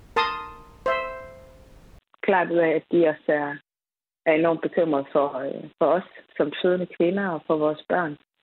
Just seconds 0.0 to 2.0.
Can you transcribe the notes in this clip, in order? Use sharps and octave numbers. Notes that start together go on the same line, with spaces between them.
A#4 A5 C6 D#6
C5 E5